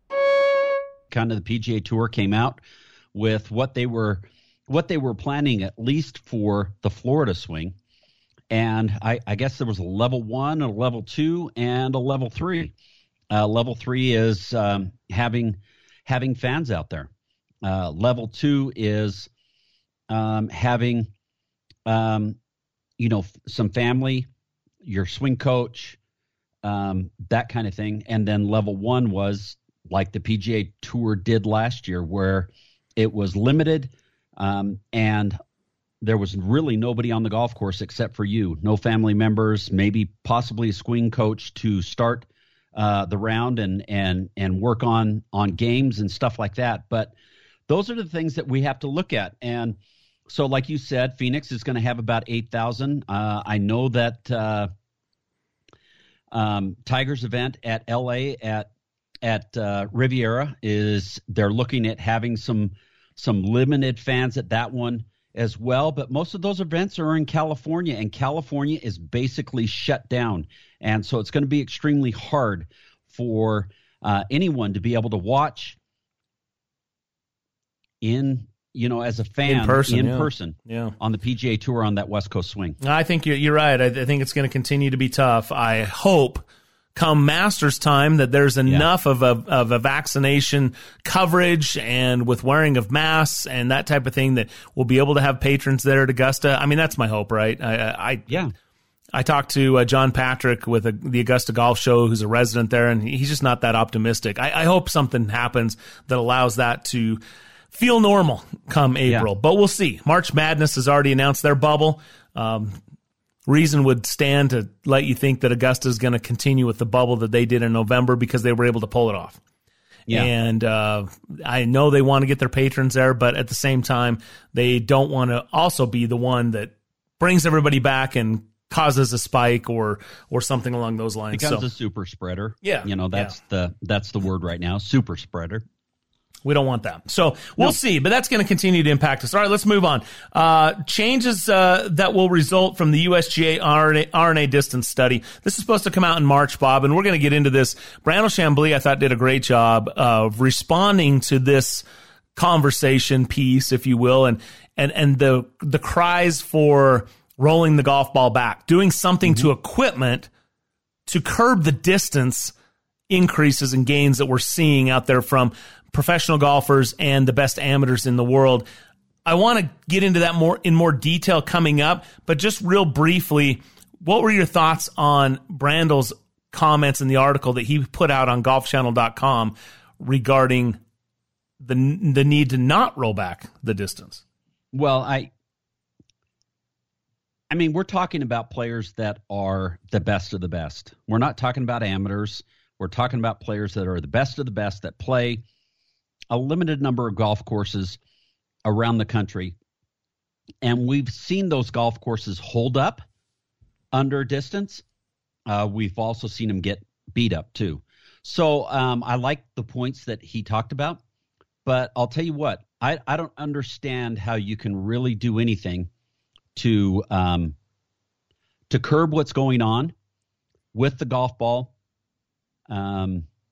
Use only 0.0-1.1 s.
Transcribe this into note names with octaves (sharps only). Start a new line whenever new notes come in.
C#5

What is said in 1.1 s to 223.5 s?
Kind of the PGA Tour came out with what they were what they were planning at least for the Florida swing, and I, I guess there was a level one, a level two, and a level three. Uh, level three is um, having having fans out there. Uh, level two is um, having um, you know some family, your swing coach, um, that kind of thing. And then level one was like the PGA Tour did last year, where it was limited um, and there was really nobody on the golf course except for you. No family members, maybe possibly a swing coach to start uh, the round and and and work on on games and stuff like that. But those are the things that we have to look at. And so, like you said, Phoenix is going to have about eight thousand. Uh, I know that. Uh, um, Tigers event at LA at at uh, Riviera is they're looking at having some some limited fans at that one as well. But most of those events are in California, and California is basically shut down. And so it's going to be extremely hard for uh, anyone to be able to watch in you know, as a fan in person, in yeah. person yeah. on the PGA Tour on that West Coast swing. I think you're, you're right. I, I think it's going to continue to be tough. I hope come Masters time that there's enough yeah. of a of a vaccination coverage and with wearing of masks and that type of thing that we'll be able to have patrons there at Augusta. I mean, that's my hope, right? I, I yeah. I talked to uh, John Patrick with a, the Augusta Golf Show, who's a resident there, and he's just not that optimistic. I, I hope something happens that allows that to feel normal come April, yeah. but we'll see. March Madness has already announced their bubble. Um, reason would stand to let you think that Augusta is going to continue with the bubble that they did in November because they were able to pull it off. Yeah. And uh, I know they want to get their patrons there, but at the same time, they don't want to also be the one that brings everybody back and causes a spike or or something along those lines. Becomes so, a super spreader. Yeah, you know that's yeah. the that's the word right now, super spreader. We don't want that. So we'll see, but that's going to continue to impact us. All right, let's move on. Uh, changes uh, that will result from the USGA R&A, R&A, distance study. This is supposed to come out in March, Bob, and we're going to get into this. Brandel Chamblee, I thought, did a great job of responding to this conversation piece, if you will, and and and the the cries for rolling the golf ball back, doing something mm-hmm. to equipment to curb the distance increases and gains that we're seeing out there from professional golfers and the best amateurs in the world. I want to get into that more in more detail coming up, but just real briefly, what were your thoughts on Brandel's comments in the article that he put out on golfchannel.com regarding the the need to not roll back the distance? Well, I I mean, we're talking about players that are the best of the best. We're not talking about amateurs. We're talking about players that are the best of the best that play a limited number of golf courses around the country. And we've seen those golf courses hold up under distance. Uh, we've also seen them get beat up too. So um, I like the points that he talked about. But I'll tell you what, I, I don't understand how you can really do anything to um, to curb what's going on with the golf ball, um,